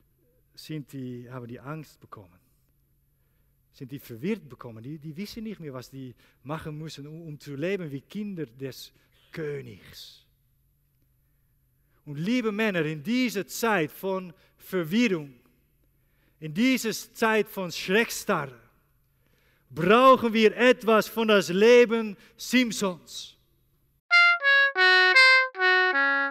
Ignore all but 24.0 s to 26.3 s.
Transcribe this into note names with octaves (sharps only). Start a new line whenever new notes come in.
F5
C#5
F#4
C5
F#4
C#4